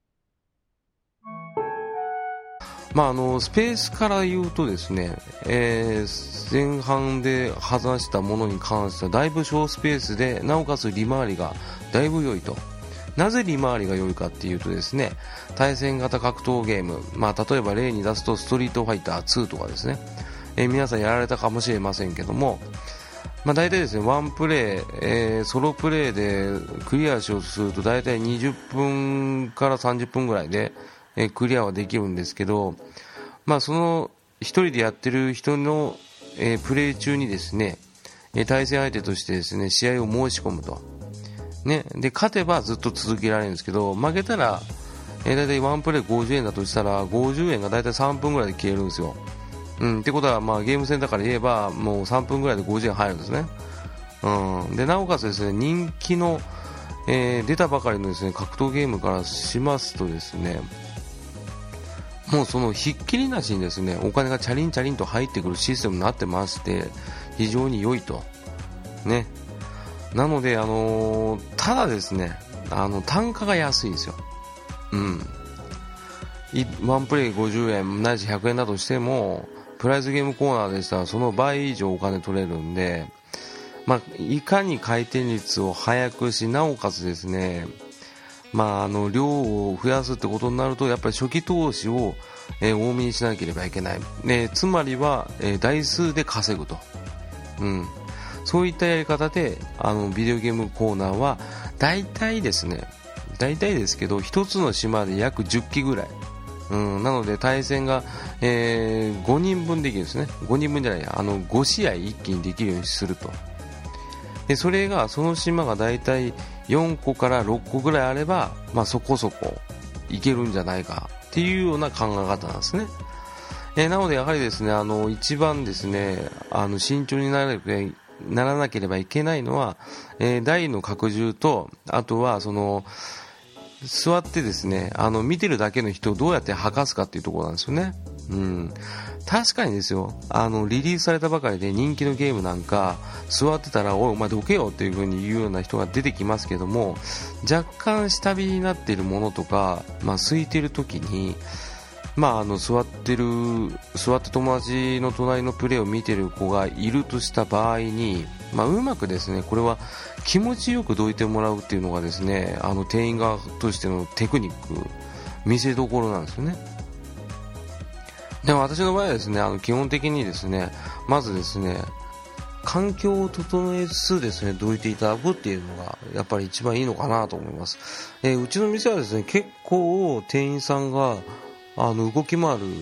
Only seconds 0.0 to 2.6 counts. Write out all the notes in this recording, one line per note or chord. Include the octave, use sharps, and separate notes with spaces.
E3 A3 C#6
A4 G5 G#5
F#5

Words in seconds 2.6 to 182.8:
まあ、あの、スペースから言うとですね、えー前半で話したものに関しては、だいぶ小スペースで、なおかつ利回りがだいぶ良いと。なぜ利回りが良いかっていうとですね、対戦型格闘ゲーム、まあ、例えば例に出すとストリートファイター2とかですね、えー皆さんやられたかもしれませんけども、まあ、大体ですね、ワンプレイ、えー、ソロプレイで クリアしようとすると大体20分から30分ぐらいで、えー、クリアはできるんですけど、まあ、その一人でやってる人の、えー、プレイ中にですね、え対戦相手としてですね、試合を申し込むと。ね、で、勝てばずっと続けられるんですけど、負けたら、えー、大体ワンプレイ50円だとしたら、50円が大体3分ぐらいで消えるんですよ。うん、ってことは、まあ、ゲームセンターから言えば、もう3分ぐらいで50円入るんですね。うん、で、なおかつですね、人気の、えー、出たばかりのですね、格闘ゲームからしますとですね、もうそのひっきりなしにですね、お金がチャリンチャリンと入ってくるシステムになってまして、非常に良いと。ね。なので、あのー、ただですね、あの、単価が安いんですよ。うん。ワンプレイ50円、ないし100円だとしても、プライズゲームコーナーでしたらその倍以上お金取れるんで、まあ、いかに回転率を速くし、なおかつですね、まあ、あの、量を増やすってことになると、やっぱり初期投資を、えー、多めにしなければいけない。ね、つまりは、えー、台数で稼ぐと。うん。そういったやり方で、あの、ビデオゲームコーナーは、大体ですね、大体ですけど、一つの島で約10機ぐらい。うん、なので対戦が、えー、5人分できるんですね。5人分じゃない、あの、5試合一気にできるようにすると。で、それが、その島が大体 4個から6個ぐらいあれば、まあそこそこ いけるんじゃないかっていうような考え方なんですね。えー、なのでやはりですね、あの、一番ですね、あの、慎重にならならなければいけないのは、えー、台の拡充と、あとは、その、座ってですね、あの、見てるだけの人をどうやって吐かすかっていうところなんですよね。うん。確かにですよ、あの、リリースされたばかりで人気のゲームなんか、座ってたら、おい、お前どけよっていう風に言うような人が出てきますけども、若干下火になっているものとか、まあ、空いてる時に、まあ、あの座ってる座って友達の隣のプレーを見てる子がいるとした場合に、まあ、うまくですねこれは気持ちよくどいてもらうっていうのがですねあの店員側としてのテクニック見せどころなんですよねでも私の場合はですねあの基本的にですねまずですね環境を整えつつですね、どいていただくっていうのが、やっぱり一番いいのかなと思います。えー、うちの店はですね、結構店員さんが、あの動き回る